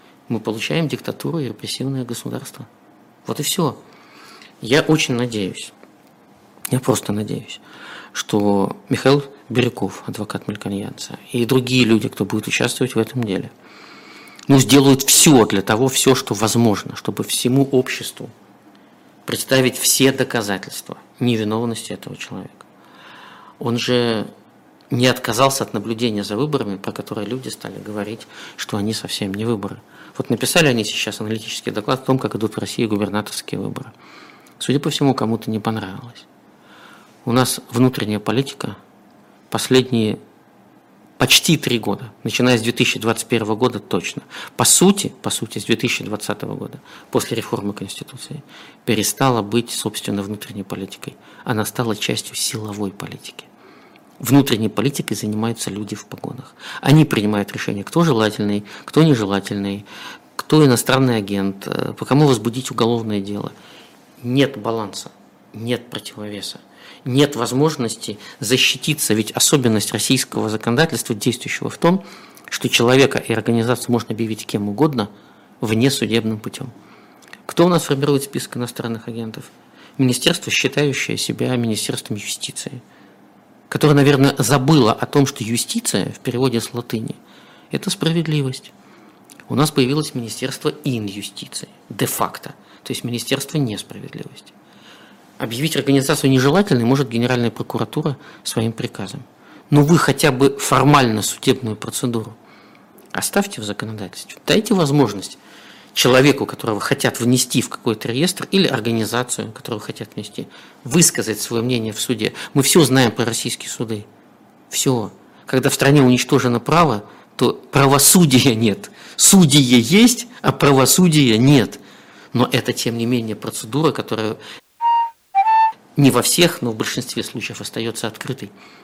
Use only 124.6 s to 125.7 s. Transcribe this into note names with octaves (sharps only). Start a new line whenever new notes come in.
A#5
G5
A5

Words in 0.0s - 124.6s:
мы получаем диктатуру и репрессивное государство. Вот и все. Я очень надеюсь, я просто надеюсь, что Михаил Бирюков, адвокат Мельконьянца, и другие люди, кто будет участвовать в этом деле, ну, сделают все для того, все, что возможно, чтобы всему обществу представить все доказательства невиновности этого человека. Он же не отказался от наблюдения за выборами, про которые люди стали говорить, что они совсем не выборы. Вот написали они сейчас аналитический доклад о том, как идут в России губернаторские выборы. Судя по всему, кому-то не понравилось. У нас внутренняя политика последние почти три года, начиная с 2021 года точно. По сути, по сути, с 2020 года, после реформы Конституции, перестала быть, собственно, внутренней политикой. Она стала частью силовой политики. Внутренней политикой занимаются люди в погонах. Они принимают решение, кто желательный, кто нежелательный, кто иностранный агент, э, по кому возбудить уголовное дело. Нет баланса, нет противовеса нет возможности защититься, ведь особенность российского законодательства, действующего в том, что человека и организацию можно объявить кем угодно вне судебным путем. Кто у нас формирует список иностранных агентов? Министерство, считающее себя Министерством юстиции, которое, наверное, забыло о том, что юстиция в переводе с латыни– это справедливость. У нас появилось Министерство инюстиции, де-факто, то есть Министерство несправедливости. Объявить организацию нежелательной может Генеральная прокуратура своим приказом. Но вы хотя бы формально судебную процедуру оставьте в законодательстве. Дайте возможность человеку, которого хотят внести в какой-то реестр, или организацию, которую хотят внести, высказать свое мнение в суде. Мы все знаем про российские суды. Все. Когда в стране уничтожено право, то правосудия нет. Судьи есть, а правосудия нет. Но это, тем не менее, процедура, которая